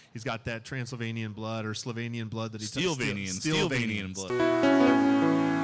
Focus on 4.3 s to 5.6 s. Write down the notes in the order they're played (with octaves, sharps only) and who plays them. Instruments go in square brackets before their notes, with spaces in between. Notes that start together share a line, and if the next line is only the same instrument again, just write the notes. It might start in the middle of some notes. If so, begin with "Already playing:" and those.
Already playing: [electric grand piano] B2 F#4
E4
C#4
B3
A2 C#4
E3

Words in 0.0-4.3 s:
He's got that Transylvanian blood or Slovenian blood that he's Steelvanian, Steel- Steelvanian blood.